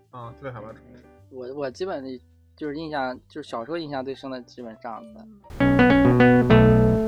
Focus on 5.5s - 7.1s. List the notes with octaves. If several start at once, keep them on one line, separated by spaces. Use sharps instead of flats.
B1 C#4
B3
C#4
B2
B3
B1 A3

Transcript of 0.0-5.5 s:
啊，特别害怕虫子。我我基本的就是印象，就是小时候印象最深的，基本这样子。